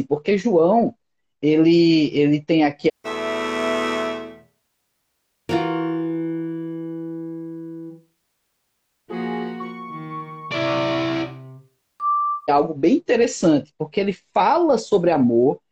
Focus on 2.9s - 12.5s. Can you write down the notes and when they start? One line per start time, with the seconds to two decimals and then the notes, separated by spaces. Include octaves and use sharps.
3.05 E2 B2 A3 E5
5.49 E3 F4 F#4 A#4
9.10 F3 A#3 F#4 G#4
9.60 C#6
9.90 D#3
10.52 C3 E4 D5
12.00 D6